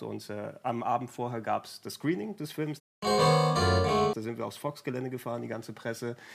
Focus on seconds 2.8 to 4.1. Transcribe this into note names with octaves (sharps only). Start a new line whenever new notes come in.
G#3 F#4 C5
D#3 B3 D4 C5 C#5
F#2 A2 F4 D5
D3 G#3 A3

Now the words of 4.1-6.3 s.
Da sind wir aufs Fox-Gelände gefahren, die ganze Presse,